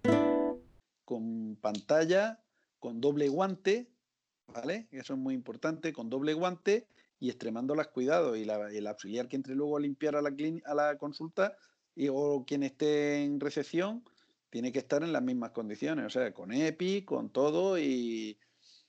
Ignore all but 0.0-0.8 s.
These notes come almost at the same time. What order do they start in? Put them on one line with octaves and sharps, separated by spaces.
B3 E4 D4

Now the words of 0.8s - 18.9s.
con pantalla, con doble guante, ¿vale? Eso es muy importante, con doble guante y extremando los cuidados. Y, el auxiliar que entre luego a limpiar a la, a la consulta y, o quien esté en recepción tiene que estar en las mismas condiciones, o sea, con EPI, con todo y,